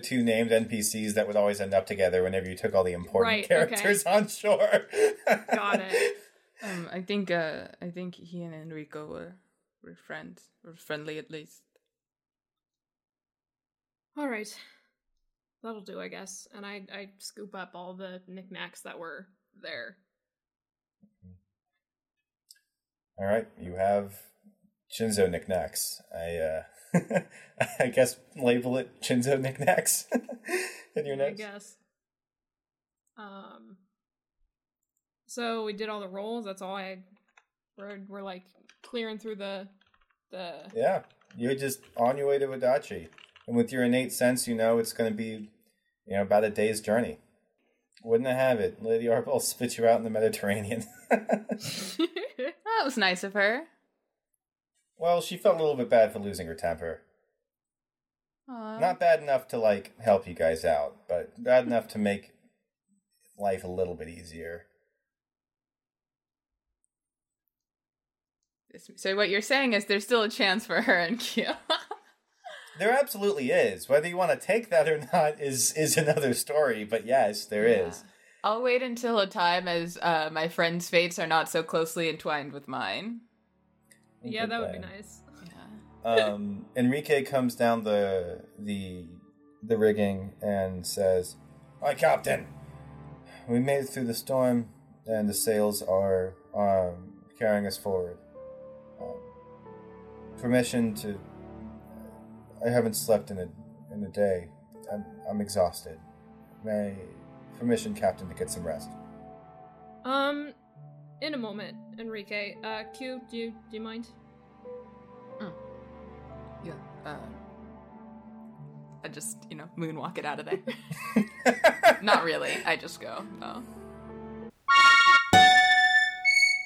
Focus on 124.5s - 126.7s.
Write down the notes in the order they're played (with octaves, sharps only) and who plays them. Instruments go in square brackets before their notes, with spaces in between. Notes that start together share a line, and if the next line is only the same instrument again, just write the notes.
[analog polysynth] C#6 F6 A#6
[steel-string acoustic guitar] F#5 [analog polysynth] A6
[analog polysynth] C#7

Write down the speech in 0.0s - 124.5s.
two named NPCs that would always end up together whenever you took all the important Right, characters on shore. Got it. Um, I think uh, I think he and Enrico were were friends, or friendly at least. All right, that'll do, I guess. And I I scoop up all the knickknacks that were there. All right, you have Shinzo knickknacks. I uh, I guess label it Chinzo knickknacks in your I notes. guess. Um. So we did all the rolls. That's all I. We're we're like clearing through the the. Yeah, you're just on your way to Vodachi, and with your innate sense, you know it's going to be, you know, about a day's journey. Wouldn't I have it? Lady Arbel spit you out in the Mediterranean. That was nice of her. Well, she felt a little bit bad for losing her temper. Aw. Not bad enough to like help you guys out, but bad enough to make life a little bit easier. So what you're saying is there's still a chance for her and Q. There absolutely is. Whether you want to take that or not is is another story. But yes, there is. I'll wait until a time as uh, my friends' fates are not so closely entwined with mine. Yeah, that would be plan. nice. um, Enrique comes down the the the rigging and says, "Hi, Captain. We made it through the storm, and the sails are um, carrying us forward. Um, permission to. I haven't slept in a in a day. I'm I'm exhausted. May permission, Captain, to get some rest." Um, in a moment, Enrique. Uh, Q, do you do you mind? Yeah. Uh, I just, you know, moonwalk it out of there. not really. I just go. No.